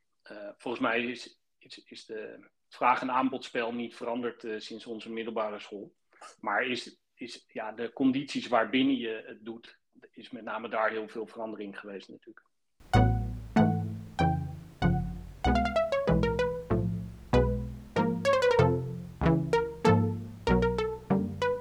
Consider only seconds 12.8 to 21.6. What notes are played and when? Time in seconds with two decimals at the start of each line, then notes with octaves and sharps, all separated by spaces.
12.93 A1 A2 F#3 B3 F#5
13.56 G#2 E3 A3 F#5
14.19 F2 C#3 E3 G5
14.82 G1 F2 C#3 F3 F#5
15.44 C2 B2 G#3 B3 F#5
15.55 F5
15.65 F5
15.76 E5
15.92 C#5
16.07 B1 A2 E3 G#3 B4
16.23 A#4
16.39 B4
16.70 B1 A2 F3 A3
17.33 B1 B2 G#3 B3 B4
17.96 G#2 F3 A#3 A#4
18.25 C#5
18.33 C5
18.42 B4
18.51 A#4
18.58 F2 C3 F3 A4
19.21 C#2 C#3 E3
19.53 A#4
19.85 G#2 F3 A#3 A4
20.47 B1 B2 F#3 A#4
20.62 A#4
20.78 A4
21.10 F#2 D3 G3 A#3
21.42 B4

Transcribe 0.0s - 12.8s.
volgens mij is, is, is de vraag- en aanbodspel niet veranderd sinds onze middelbare school. Maar is, is ja, de condities waarbinnen je het doet, is met name daar heel veel verandering geweest natuurlijk.